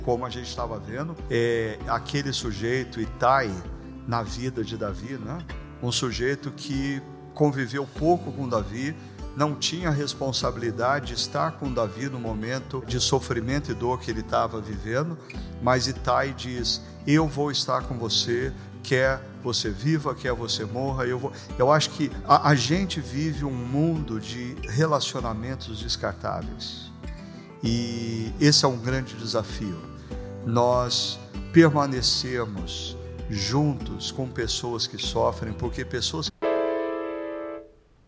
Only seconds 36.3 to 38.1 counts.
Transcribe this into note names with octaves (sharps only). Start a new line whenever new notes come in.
E4 G#4 A4 C5 D5 E5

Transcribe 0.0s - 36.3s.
como a gente estava vendo, é, aquele sujeito Itai na vida de Davi, né? um sujeito que conviveu pouco com Davi, não tinha responsabilidade de estar com Davi no momento de sofrimento e dor que ele estava vivendo, mas Itai diz: Eu vou estar com você, quer você viva, quer você morra. Eu, vou... eu acho que a, a gente vive um mundo de relacionamentos descartáveis e esse é um grande desafio. Nós permanecemos juntos com pessoas que sofrem, porque pessoas